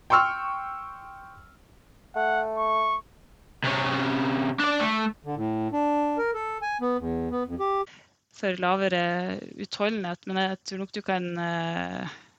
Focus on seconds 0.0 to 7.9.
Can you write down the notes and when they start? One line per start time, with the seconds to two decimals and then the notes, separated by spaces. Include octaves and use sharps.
0.10 G5 C6 C#6 E6 F6
2.16 A3 F#5
2.58 C#6
3.64 C3 C#4
4.59 D4 D5
4.80 A3
5.25 D3
5.36 A2
5.73 D4
6.18 A#4
6.34 A4
6.62 G#5
6.81 B3
6.98 E2
7.31 B3
7.46 F2
7.60 G4